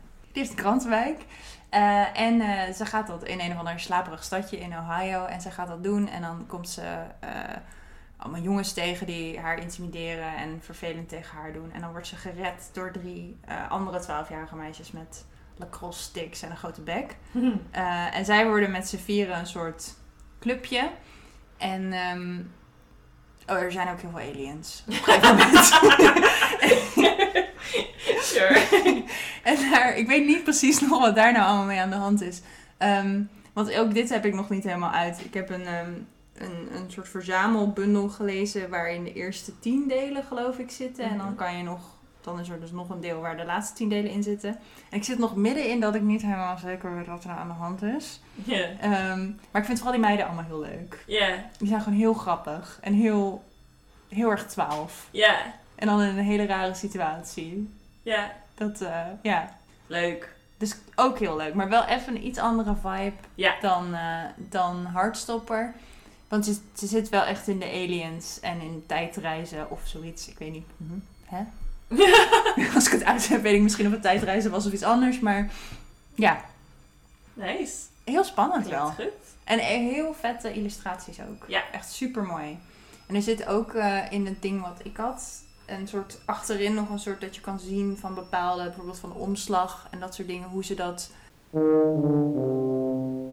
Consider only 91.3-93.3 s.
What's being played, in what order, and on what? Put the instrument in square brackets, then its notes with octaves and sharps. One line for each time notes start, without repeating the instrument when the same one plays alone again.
[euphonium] D#3
D3
C3